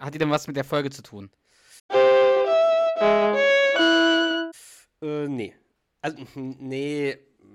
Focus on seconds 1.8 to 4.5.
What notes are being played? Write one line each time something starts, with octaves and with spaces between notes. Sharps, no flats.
G4 C5
E5
G#3 E5
C#5
E4 F#6